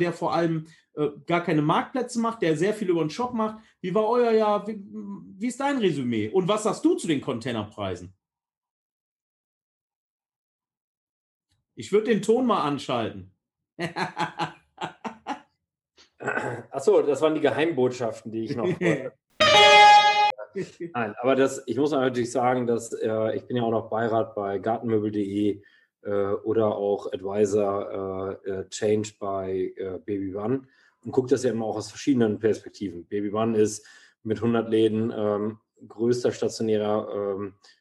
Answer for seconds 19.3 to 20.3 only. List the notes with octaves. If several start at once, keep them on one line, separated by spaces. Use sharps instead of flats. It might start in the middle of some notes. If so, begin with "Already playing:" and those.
D#5
D5
G#4